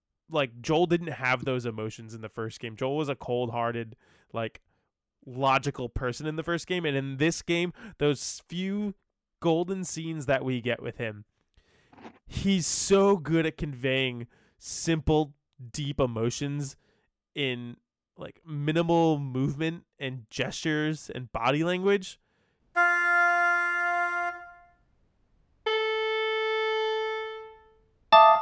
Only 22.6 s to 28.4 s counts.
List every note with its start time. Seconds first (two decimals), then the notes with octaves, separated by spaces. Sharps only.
22.76 F4 F5
25.67 A4
28.12 E5 F5 A5 D6 D#6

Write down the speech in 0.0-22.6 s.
like Joel didn't have those emotions in the first game. Joel was a cold-hearted, like logical person in the first game, and in this game, those few golden scenes that we get with him, he's so good at conveying simple, deep emotions in like minimal movement and gestures and body language.